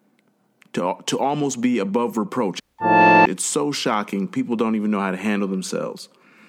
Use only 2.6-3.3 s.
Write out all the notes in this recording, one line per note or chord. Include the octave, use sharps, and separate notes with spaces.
A2 F3 A#3 D#4 A5